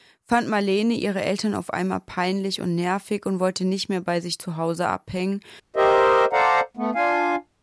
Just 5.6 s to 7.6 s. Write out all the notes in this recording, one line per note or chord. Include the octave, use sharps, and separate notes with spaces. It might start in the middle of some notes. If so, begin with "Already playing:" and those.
G4 A#4 C5 D#5 E5
A4 C5 D5 F5 F#5 A#5
A3 B3
D4 F4 F5 G#5